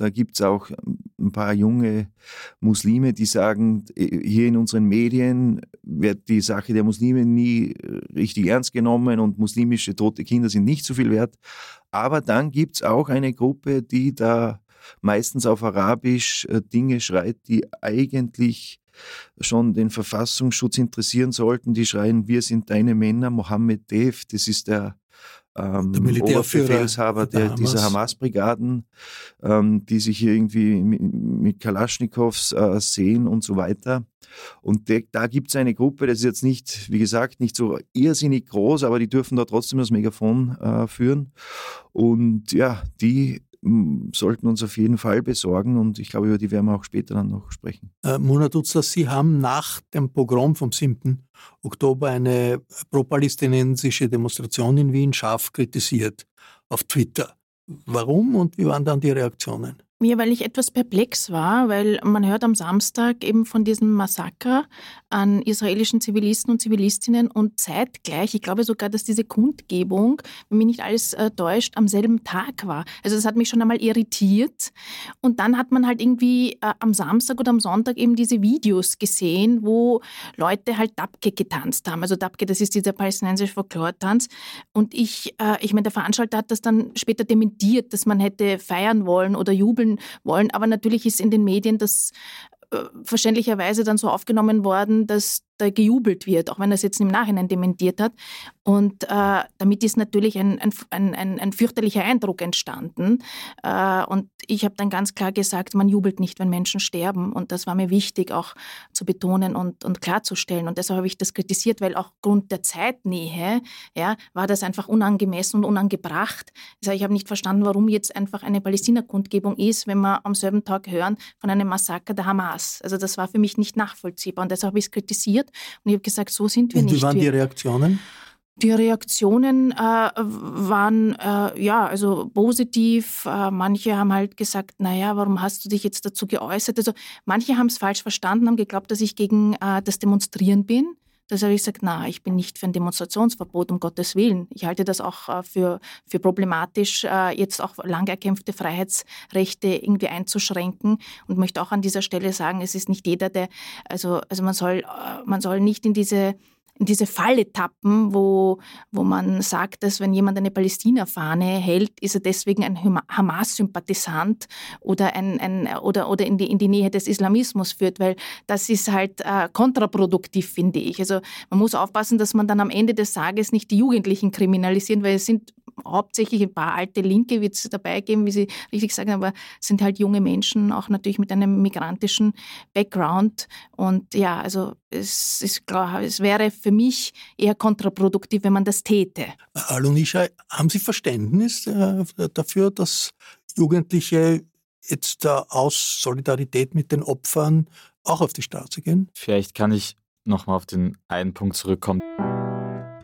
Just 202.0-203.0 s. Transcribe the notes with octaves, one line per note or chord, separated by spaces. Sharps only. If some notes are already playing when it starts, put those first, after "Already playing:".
Already playing: E4
B2 G3